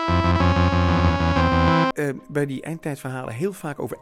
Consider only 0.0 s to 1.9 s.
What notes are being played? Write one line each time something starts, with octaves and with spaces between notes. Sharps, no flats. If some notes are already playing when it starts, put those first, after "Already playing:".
Already playing: E4
F2
F2
E4
F2 C#4
F2
F2
E2
E2
E2
E2 C4
E2
E3